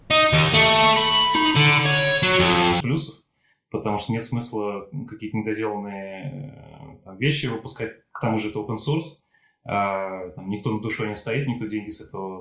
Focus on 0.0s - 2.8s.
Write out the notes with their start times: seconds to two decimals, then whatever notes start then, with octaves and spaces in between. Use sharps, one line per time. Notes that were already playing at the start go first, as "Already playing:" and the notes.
0.11 D#4
0.33 D#2
0.54 A3
0.96 B5
1.35 D#4
1.56 D3
1.85 C#5
2.23 F#3
2.39 F2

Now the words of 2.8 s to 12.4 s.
плюсов потому что нет смысла какие-то недоделанные э, там, вещи выпускать. К тому же это open source. А, там, никто на душой не стоит, никто деньги с этого